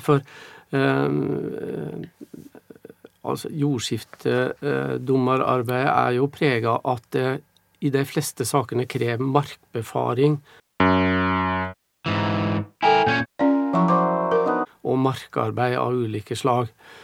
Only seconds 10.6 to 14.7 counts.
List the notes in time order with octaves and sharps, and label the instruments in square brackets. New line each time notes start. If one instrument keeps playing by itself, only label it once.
[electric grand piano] F#2
[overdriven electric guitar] G#2 E3
[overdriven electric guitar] E4 A#4 [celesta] A4 G5 G#5
[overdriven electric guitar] A#2 C#4 [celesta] G6 G#6
[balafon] C#4 D5 [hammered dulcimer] F4 A#4 G#5
[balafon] F3 C#6 [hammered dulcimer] F#3 E4
[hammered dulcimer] F#4 C5 D5 [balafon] D6
[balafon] A#4 [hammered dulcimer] D6
[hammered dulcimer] B3 D4 D#4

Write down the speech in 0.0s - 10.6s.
For eh, Altså, Jordskiftedommerarbeidet er jo prega at det i de fleste sakene krever markbefaring